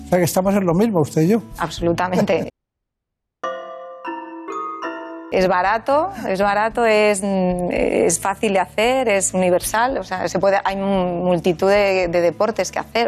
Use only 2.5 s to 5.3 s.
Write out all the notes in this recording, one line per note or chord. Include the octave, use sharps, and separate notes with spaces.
C5 E5 F5 C6 D6
E4 A#5 B5
G4 A4 D#6
E4 B4 E5 B5 C6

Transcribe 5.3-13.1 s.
Es barato, es barato, es, es fácil de hacer, es universal. O sea, se puede, hay mu- multitud de, de deportes que hacer.